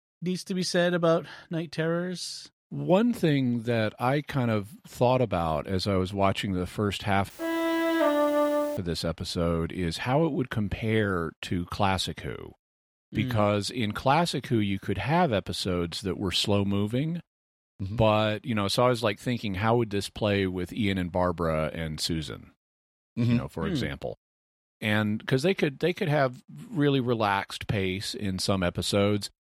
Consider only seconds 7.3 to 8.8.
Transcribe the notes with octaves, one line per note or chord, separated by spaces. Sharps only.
E4
D4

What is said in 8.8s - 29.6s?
of this episode is how it would compare to Classic Who. Because in Classic Who, you could have episodes that were slow moving, Mhm. but, you know, so I was like thinking, how would this play with Ian and Barbara and Susan? you Mhm. know, for Hmm. example. And because they could they could have really relaxed pace in some episodes,